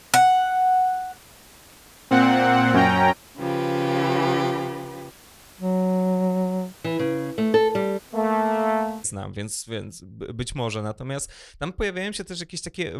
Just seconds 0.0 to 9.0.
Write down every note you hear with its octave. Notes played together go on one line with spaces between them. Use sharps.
F#5
A#2 C4 F#5
F#2 C#4 G5 A#5
C#3 F3 G4 B4
F#3
E3
C#3
A3
A4
G3
A3 A#3